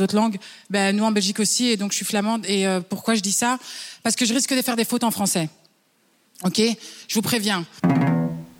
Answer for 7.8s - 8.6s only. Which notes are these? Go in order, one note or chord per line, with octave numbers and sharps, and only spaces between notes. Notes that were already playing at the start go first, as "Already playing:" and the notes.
F2
C#3
E2
C#3
E2